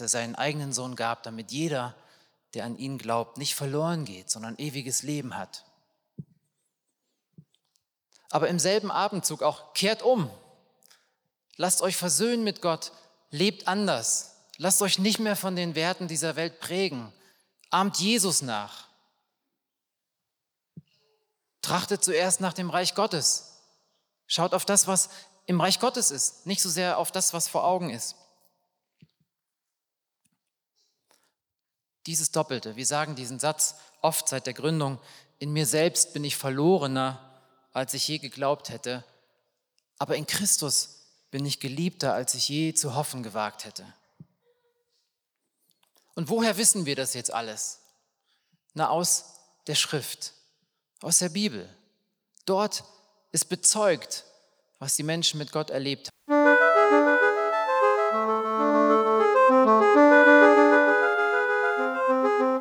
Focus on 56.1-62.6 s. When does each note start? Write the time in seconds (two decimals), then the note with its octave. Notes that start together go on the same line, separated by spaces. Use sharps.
56.29 D4
56.45 B4
56.60 E5
56.76 G#4
56.91 D4
57.06 B4
57.21 G#4
57.36 E5
57.52 A5
57.67 C5
57.82 G#4
57.97 E5
58.12 A3
58.28 A4
58.43 A3
58.59 D4
58.73 A3
58.89 A4
59.05 A3
59.19 G#4
59.35 C5
59.49 C4
59.65 A3
59.80 G#4
59.95 D4
60.11 B4
60.25 D4
60.41 G#4
60.56 D4
60.71 B4
60.87 G#4
61.02 F5
61.17 G#4
61.32 B4
61.48 G#4
61.63 F5
61.78 C4
61.94 C5
62.09 C4
62.23 G#4
62.39 C4